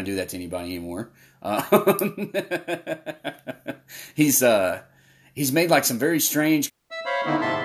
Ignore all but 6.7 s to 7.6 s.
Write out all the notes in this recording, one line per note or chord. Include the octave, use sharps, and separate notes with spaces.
E5 E6
C5 C#5 F5 B5
D3 D#3 A#3 B3 D#4 E4
G#2 C3 E5 A5 C6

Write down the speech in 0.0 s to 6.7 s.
to do that to anybody anymore. Uh, he's uh, he's made like some very strange